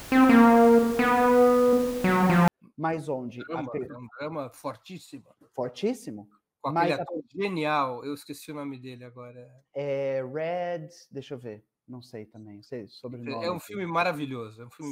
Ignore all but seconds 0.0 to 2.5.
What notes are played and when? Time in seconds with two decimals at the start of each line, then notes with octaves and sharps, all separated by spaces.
0.12 C4
0.29 A#3
0.99 B3
2.04 F#3
2.30 F3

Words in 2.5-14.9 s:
mas onde drama, a... um drama fortíssimo. Fortíssimo. Com Mas a... genial, eu esqueci o nome dele agora. É Red, deixa eu ver, não sei também, sei sobre É um filme maravilhoso, é um filme